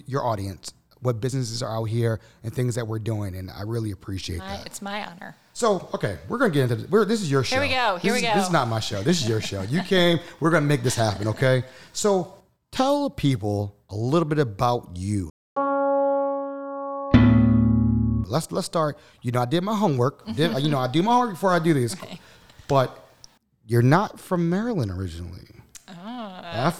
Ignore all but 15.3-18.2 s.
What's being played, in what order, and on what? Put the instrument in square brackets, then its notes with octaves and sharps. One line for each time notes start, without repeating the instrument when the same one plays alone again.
[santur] C#4
[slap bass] D2 A2 B3